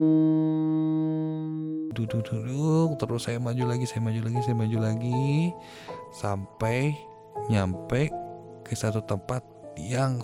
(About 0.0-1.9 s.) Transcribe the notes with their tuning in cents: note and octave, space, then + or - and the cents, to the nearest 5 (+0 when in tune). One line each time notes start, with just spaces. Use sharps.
D#3 +20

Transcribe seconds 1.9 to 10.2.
duk, duk, duk, duk, terus saya maju lagi, saya maju lagi, saya maju lagi sampai nyampe ke satu tempat yang